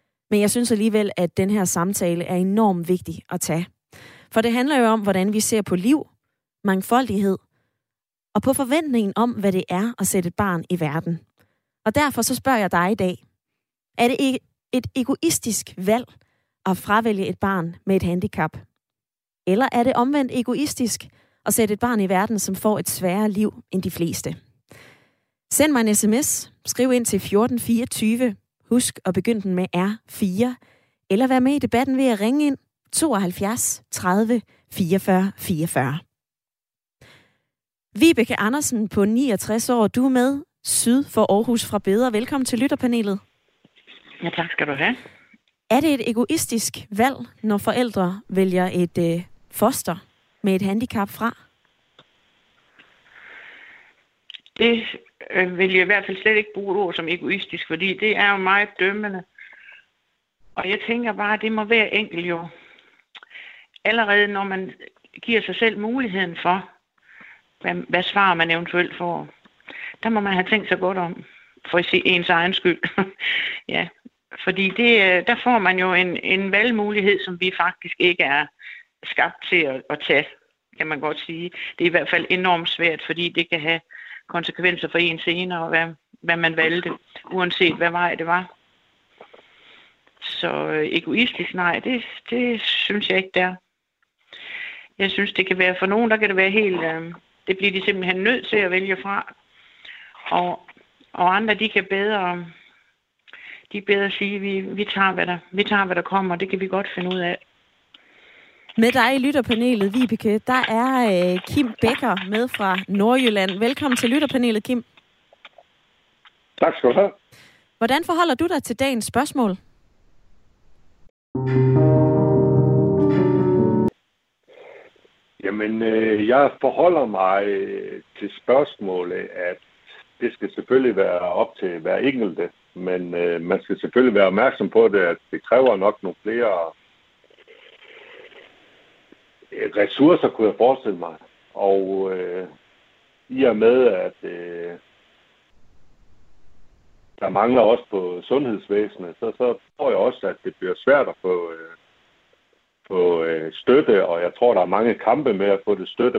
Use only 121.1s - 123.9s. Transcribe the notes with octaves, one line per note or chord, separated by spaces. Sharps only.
C3
C3
D#3
C3
G3
C3
D#3
C3
D4
F#3
F#3
A2